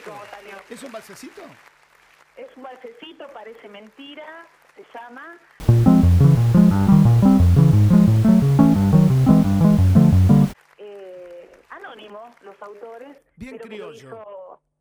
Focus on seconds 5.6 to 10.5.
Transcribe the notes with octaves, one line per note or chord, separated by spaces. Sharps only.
A#2
F3 G#3 C4
F2
C#3 E3
A#2
F3 G#3
G2
D#3 G3
A#2
G3 C4
F2
C#3 E3
G#2
F3 G#3
A2
F#3 A3
C#3
E3 A3 C#4
G2
D#3 F#3
C3
E3 G#3 C4
G2
E3 G#3
F#2
D3 F3 A3
F#2
D3 G3 A#3